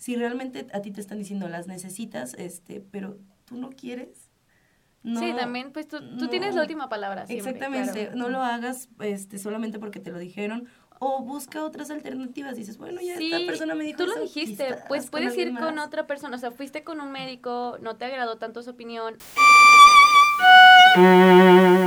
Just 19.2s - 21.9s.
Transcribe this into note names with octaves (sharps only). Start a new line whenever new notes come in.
D6
F#5
F#3